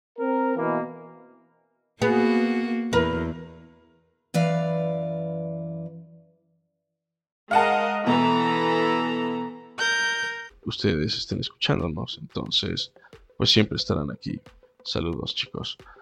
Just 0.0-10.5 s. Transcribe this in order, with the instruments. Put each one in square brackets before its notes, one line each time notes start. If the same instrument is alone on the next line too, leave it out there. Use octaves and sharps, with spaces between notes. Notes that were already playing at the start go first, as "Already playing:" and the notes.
[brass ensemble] C4 A#4
B2 E3 A#3
[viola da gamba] A#3 F#4 [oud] B3 G#4
[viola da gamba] E2 [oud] A#4 B4
[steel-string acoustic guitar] F#2 E3 B4 D5 F5
[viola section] G#3 A#4 D#5 [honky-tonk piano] F5 F#5 A5
[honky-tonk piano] B2 [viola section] E3 A4 A#5
[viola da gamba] A#4 [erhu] G6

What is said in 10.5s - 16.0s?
ustedes estén escuchándonos. Entonces, pues siempre estarán aquí. Saludos, chicos.